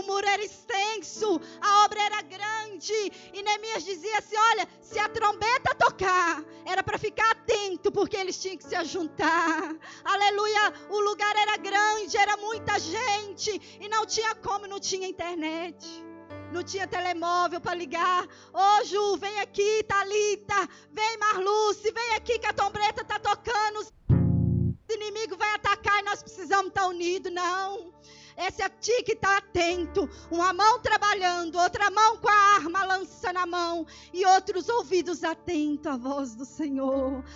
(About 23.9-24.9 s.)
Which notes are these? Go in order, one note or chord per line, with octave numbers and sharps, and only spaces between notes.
F2 A#2 C#3 F3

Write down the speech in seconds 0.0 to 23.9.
O muro era extenso, a obra era grande, e Neemias dizia assim: Olha, se a trombeta tocar, era para ficar atento, porque eles tinham que se ajuntar. Aleluia. O lugar era grande, era muita gente, e não tinha como, não tinha internet não tinha telemóvel para ligar. Ô Ju, vem aqui, Talita, vem Marluce, vem aqui que a tombreta está tocando, os